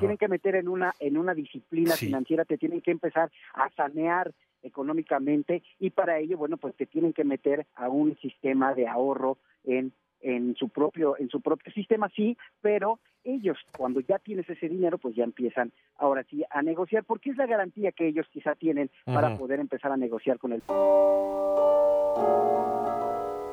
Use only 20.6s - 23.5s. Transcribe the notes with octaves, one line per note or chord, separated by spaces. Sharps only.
G3 D4 A#5 D6
A4 A#4 D5 A5
A#2 F#3 A3 G#4
A#3 E5
G#4 E5
B4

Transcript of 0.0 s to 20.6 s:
tienen que meter en una en una disciplina Sí. financiera, te tienen que empezar a sanear económicamente y para ello, bueno, pues te tienen que meter a un sistema de ahorro en en su propio en su propio sistema sí, pero ellos cuando ya tienes ese dinero, pues ya empiezan ahora sí a negociar porque es la garantía que ellos quizá tienen para poder empezar a negociar con el